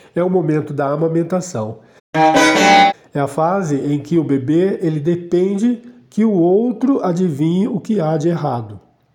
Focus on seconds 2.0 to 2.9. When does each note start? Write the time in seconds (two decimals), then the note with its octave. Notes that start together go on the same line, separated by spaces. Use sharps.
2.14 D#3
2.34 C#3 D#4 B4
2.55 G2 F#3 A3